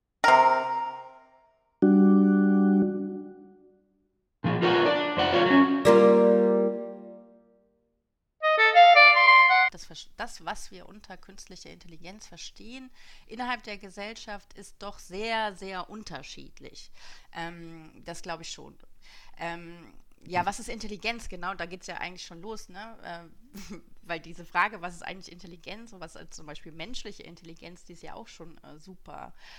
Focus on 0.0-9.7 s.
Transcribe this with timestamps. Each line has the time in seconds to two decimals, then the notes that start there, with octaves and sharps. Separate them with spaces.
0.24 C3 A#4
1.82 G3 D4 F#4
4.44 A#2 F3 G#4
4.62 F4 A#4 B4 C#5 F#5
4.85 D4 D5
5.17 F2 C5 F#5
5.33 F4 A#4 C#5 D5 F5
5.46 F#3 C#4
5.85 G3 A#3 F4
8.43 D#5
8.58 A4
8.75 F5
8.96 D5
9.16 C6
9.27 C6
9.50 F#5